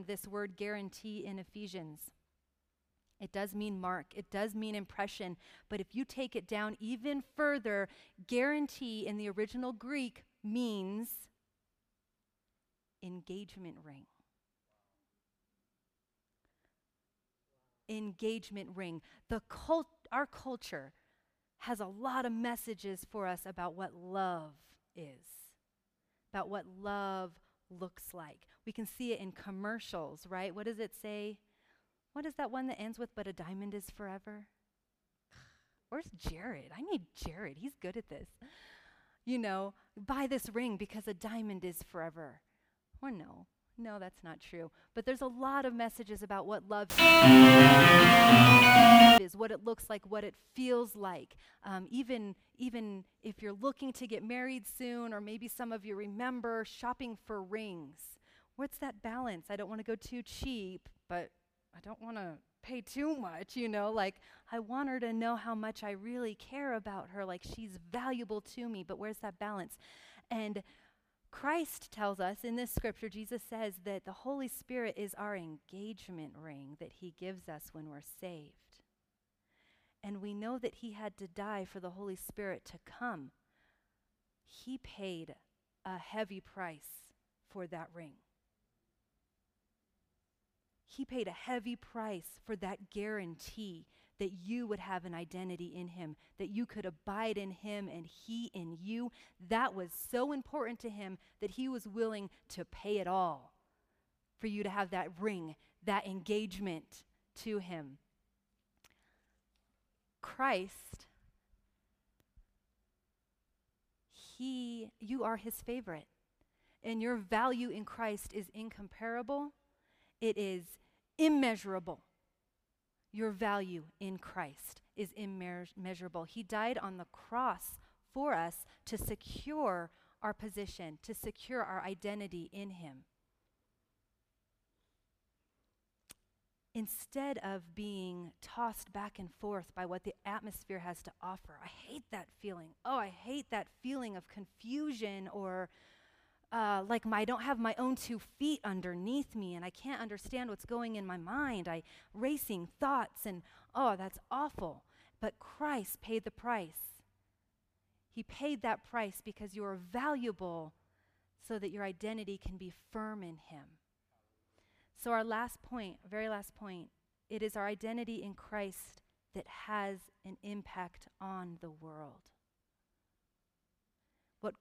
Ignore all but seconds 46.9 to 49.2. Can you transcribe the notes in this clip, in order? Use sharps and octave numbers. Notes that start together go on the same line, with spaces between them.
E4
C3
C4
C#3
F3
A#3
B2
B4
F#5
A#3
A#4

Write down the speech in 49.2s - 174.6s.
is, what it looks like, what it feels like. Um, even, even if you're looking to get married soon, or maybe some of you remember shopping for rings. What's that balance? I don't want to go too cheap, but I don't want to pay too much, you know, like I want her to know how much I really care about her, like she's valuable to me, but where's that balance? And Christ tells us in this scripture, Jesus says that the Holy Spirit is our engagement ring that he gives us when we're saved. and we know that he had to die for the Holy Spirit to come. He paid a heavy price for that ring. He paid a heavy price for that guarantee that you would have an identity in Him, that you could abide in Him and He in you. That was so important to Him that He was willing to pay it all for you to have that ring, that engagement to Him. Christ, He, you are His favorite, and your value in Christ is incomparable it is immeasurable. Your value in Christ is immeasurable. He died on the cross for us to secure our position, to secure our identity in Him. Instead of being tossed back and forth by what the atmosphere has to offer, I hate that feeling. Oh, I hate that feeling of confusion or uh, like my, I don't have my own two feet underneath me and I can't understand what's going in my mind. I racing thoughts and oh, that's awful. But Christ paid the price. He paid that price because you are valuable so that your identity can be firm in Him. So, our last point, very last point, it is our identity in Christ that has an impact on the world what